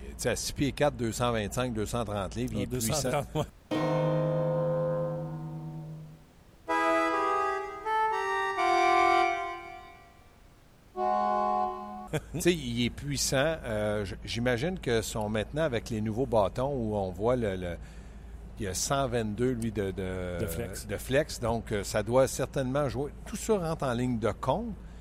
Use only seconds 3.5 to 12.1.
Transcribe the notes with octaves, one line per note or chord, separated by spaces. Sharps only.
E2 G#2 D#3 C4 D#4
E4 G#4 B4 E5
G4 G#4
A4
G4 A#5
F4 G4 F#5 D6
G#3 F#4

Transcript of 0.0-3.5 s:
Tu à 6 pieds 4, 225, 230 livres, il est puissant.